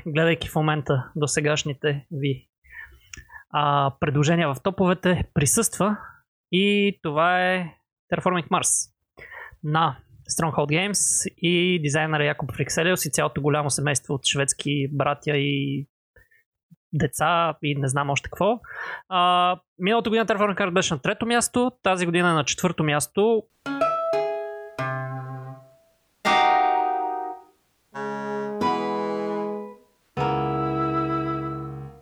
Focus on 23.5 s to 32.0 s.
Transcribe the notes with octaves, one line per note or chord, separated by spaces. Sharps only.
C#4
E5
G#4
C3
D#4 F#4 G4 A#4 F5
C#3 G#3
E3 B3 B4 B5
C#2 A#3 B3 E4 G#4 E6